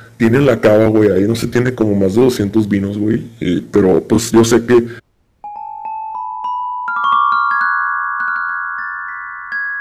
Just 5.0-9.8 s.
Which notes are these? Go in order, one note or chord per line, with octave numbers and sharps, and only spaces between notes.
G#5
A5
A5
B5
B5
F6
D6
C#6
D6
F6
G#6
F#6
F#6
F6
F#6
G#6
A6
B6
G#6